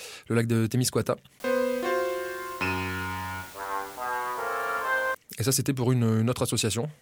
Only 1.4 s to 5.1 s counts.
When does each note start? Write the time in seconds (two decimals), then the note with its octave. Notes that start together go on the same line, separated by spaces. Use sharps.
1.44 B3 C5
1.83 F4 F#4 C5
2.61 F#2 D#7 E7
3.55 G2
3.97 B2
4.36 A#3 C4 C#4 E4 A4 A#4
4.82 C3 D#3 D4 C5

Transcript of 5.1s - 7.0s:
Et ça, c'était pour une, une autre association.